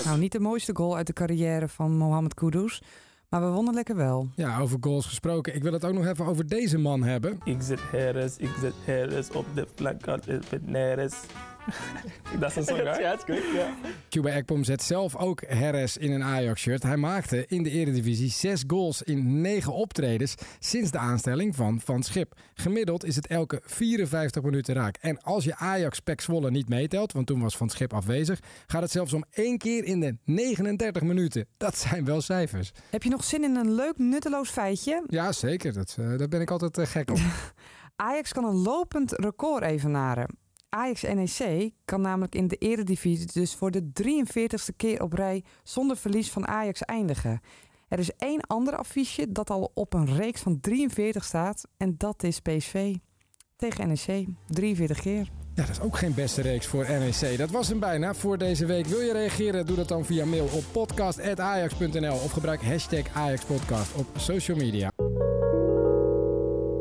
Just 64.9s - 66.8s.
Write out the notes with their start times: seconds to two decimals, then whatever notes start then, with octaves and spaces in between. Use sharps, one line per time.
64.99 A#1 A#2 F#3 G#4 B4
65.16 B4
65.20 A#4 C#5
65.42 A#4 C#5
65.53 E4
65.61 F#4
65.69 G#4
65.77 A#4
65.85 G#4 B4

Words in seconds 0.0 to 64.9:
Nou, niet de mooiste goal uit de carrière van Mohamed Kudus, maar we wonnen lekker wel. Ja, over goals gesproken. Ik wil het ook nog even over deze man hebben. Ik zet Harris, ik zet Harris op de Neres. Dat is een song? Ja, het is goed, ja. Cuba Ekpom zet zelf ook Herres in een Ajax-shirt. Hij maakte in de Eredivisie zes goals in negen optredens sinds de aanstelling van Van Schip. Gemiddeld is het elke 54 minuten raak. En als je Ajax Pek Zwolle niet meetelt, want toen was Van Schip afwezig, gaat het zelfs om één keer in de 39 minuten. Dat zijn wel cijfers. Heb je nog zin in een leuk, nutteloos feitje? Ja, zeker. Dat, eh, daar ben ik altijd eh, gek op. Ajax kan een lopend record evenaren. Ajax NEC kan namelijk in de eredivisie dus voor de 43ste keer op rij zonder verlies van Ajax eindigen. Er is één ander affiche dat al op een reeks van 43 staat en dat is PSV. Tegen NEC, 43 keer. Ja, dat is ook geen beste reeks voor NEC. Dat was hem bijna voor deze week. Wil je reageren? Doe dat dan via mail op podcast.ajax.nl of gebruik hashtag AjaxPodcast op social media.